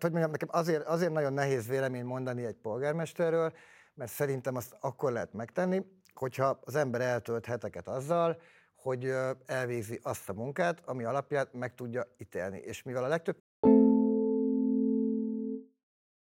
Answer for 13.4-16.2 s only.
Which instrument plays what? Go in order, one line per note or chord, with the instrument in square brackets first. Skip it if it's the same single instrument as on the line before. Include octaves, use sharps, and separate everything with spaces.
[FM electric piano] A3 C4 A4